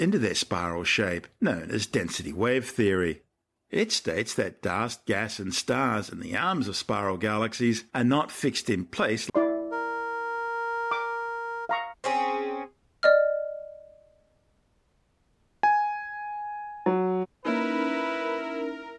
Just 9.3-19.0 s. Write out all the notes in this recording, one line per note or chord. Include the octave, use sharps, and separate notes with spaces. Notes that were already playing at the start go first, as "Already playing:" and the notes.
E4 D5 C6
A#4
D6
F5 A#5 C#6
C4 C#4 G#4
D5 D#5 F6
G#5
F#3
A#3 C#4 D#4 E4 A#4 B4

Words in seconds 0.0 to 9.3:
into their spiral shape, known as density wave theory. It states that dust, gas, and stars in the arms of spiral galaxies are not fixed in place